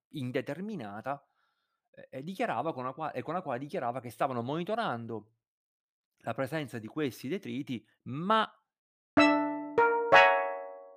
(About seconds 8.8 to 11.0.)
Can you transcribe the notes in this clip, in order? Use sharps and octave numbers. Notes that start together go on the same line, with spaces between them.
D4 E5 E6
A#4
C#5 E5 F#5 G#5 A#5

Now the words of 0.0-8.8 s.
indeterminata, e dichiarava con la qua e con la quale dichiarava che stavano monitorando la presenza di questi detriti, ma,